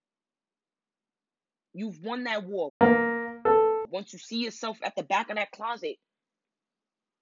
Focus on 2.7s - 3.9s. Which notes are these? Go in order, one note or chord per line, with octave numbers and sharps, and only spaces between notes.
A#3
A4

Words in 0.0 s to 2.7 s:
You've won that war.